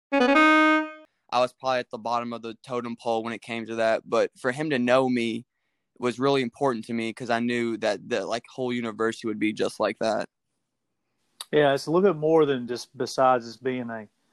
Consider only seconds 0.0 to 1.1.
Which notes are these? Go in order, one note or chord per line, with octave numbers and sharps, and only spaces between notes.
C#4
B3
C#4
D#4